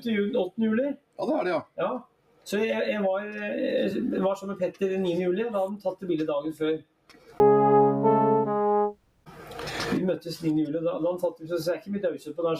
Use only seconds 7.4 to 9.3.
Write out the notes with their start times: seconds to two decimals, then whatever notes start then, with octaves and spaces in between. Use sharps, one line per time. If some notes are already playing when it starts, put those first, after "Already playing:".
Already playing: C#3 G#3 G#4
8.02 A3 A4
8.46 G#3 G#4